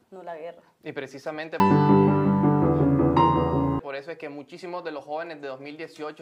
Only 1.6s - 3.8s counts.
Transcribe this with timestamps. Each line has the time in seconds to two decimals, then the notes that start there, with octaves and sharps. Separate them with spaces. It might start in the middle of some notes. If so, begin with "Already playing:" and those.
Already playing: G2 A5 B5
1.70 D3
1.89 G2
2.07 G3
2.25 G2
2.43 D3
2.62 E2
2.80 C#3
2.99 E2
3.16 E3 A#5 C6
3.35 E2
3.53 C#3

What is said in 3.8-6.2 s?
por eso es que muchísimos de los jóvenes de 2018